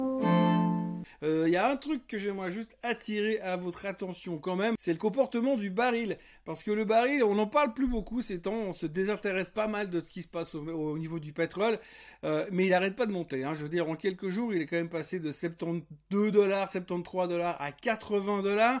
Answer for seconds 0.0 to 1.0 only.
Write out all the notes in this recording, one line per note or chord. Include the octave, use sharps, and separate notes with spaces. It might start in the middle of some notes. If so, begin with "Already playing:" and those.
Already playing: C4
F3 A3 D4 A4 C5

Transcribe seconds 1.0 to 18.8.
Euh, il y a un truc que j'aimerais juste attirer à votre attention quand même, c'est le comportement du baril. Parce que le baril, on n'en parle plus beaucoup ces temps, on se désintéresse pas mal de ce qui se passe au, niveau du pétrole, mais il arrête pas de monter. Hein. Je veux dire, en quelques jours, il est quand même passé de 72 dollars, 73 dollars à 80 dollars.